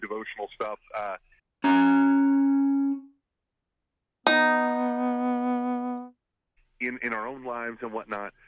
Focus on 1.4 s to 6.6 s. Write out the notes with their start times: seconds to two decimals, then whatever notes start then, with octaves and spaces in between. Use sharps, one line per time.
1.64 C#4 A#5
4.27 B3 D#4